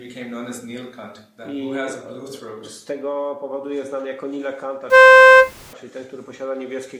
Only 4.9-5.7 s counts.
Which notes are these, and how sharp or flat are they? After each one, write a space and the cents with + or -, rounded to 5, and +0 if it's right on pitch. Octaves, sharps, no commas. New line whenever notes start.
C5 -5